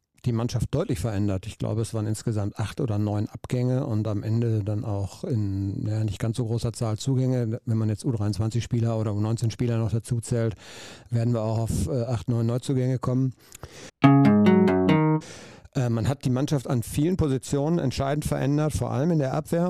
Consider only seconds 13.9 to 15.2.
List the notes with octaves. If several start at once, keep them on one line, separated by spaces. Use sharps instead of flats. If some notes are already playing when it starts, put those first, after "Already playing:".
C#3
G#2
F#3
F#2
D#3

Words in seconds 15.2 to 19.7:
Äh, man hat die Mannschaft an vielen Positionen entscheidend verändert, vor allem in der Abwehr,